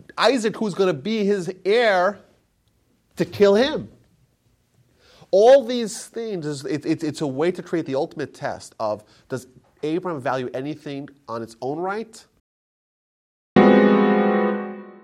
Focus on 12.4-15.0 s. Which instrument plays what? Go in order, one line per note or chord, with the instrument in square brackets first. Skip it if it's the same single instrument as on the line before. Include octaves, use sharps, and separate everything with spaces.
[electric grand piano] F3 G3 G#3 B3 C4 F#4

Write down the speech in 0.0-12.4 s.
Isaac, who's going to be his heir, to kill him. All these things, is, it, it, it's a way to create the ultimate test of does Abraham value anything on its own right